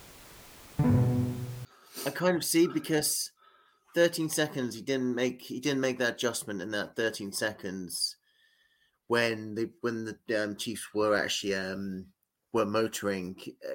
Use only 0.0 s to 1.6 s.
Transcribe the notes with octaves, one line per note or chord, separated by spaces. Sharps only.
D3
B3
G#2
B2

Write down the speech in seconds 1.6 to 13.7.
I kind of see because 13 seconds he didn't make he didn't make that adjustment in that 13 seconds when the when the um, Chiefs were actually um, were motoring